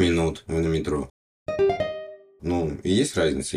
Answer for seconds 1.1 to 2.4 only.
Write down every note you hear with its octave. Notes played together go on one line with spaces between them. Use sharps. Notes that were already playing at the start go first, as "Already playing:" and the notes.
D#5
G4
F5
D#5